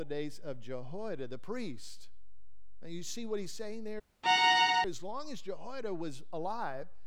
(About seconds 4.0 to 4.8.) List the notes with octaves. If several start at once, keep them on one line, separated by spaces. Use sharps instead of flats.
F#5 A#5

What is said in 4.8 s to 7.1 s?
As long as Jehoiada was alive,